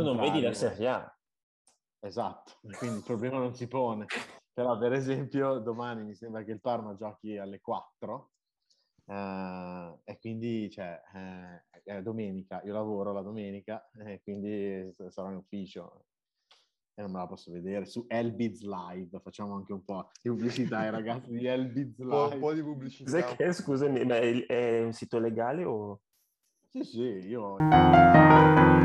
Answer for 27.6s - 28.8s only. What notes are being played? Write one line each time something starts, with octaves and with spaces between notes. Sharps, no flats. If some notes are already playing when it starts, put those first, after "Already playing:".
Already playing: D#3
F2 F#5
F5
D#3 D#5
A#4
B4
F2 B4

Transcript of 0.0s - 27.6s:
non vedi la Serie A, Esatto, quindi il problema non si pone. Però per esempio domani mi sembra che il Parma giochi alle 4 eh, e quindi cioè, eh, è domenica, io lavoro la domenica e quindi s- sarò in ufficio e non me la posso vedere. Su Elbiz Live facciamo anche un po' di pubblicità ai ragazzi di Elbiz Un po', un Live. po' di pubblicità. Che, scusami, ma è, è un sito legale o... Sì, sì, io